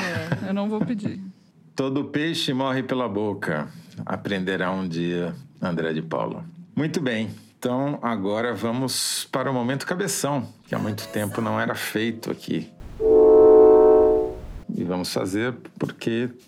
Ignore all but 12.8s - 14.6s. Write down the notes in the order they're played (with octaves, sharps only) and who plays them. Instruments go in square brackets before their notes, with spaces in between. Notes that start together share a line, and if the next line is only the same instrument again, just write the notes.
[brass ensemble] C4 D#4 F4 F#4 A4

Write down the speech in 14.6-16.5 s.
E vamos fazer porque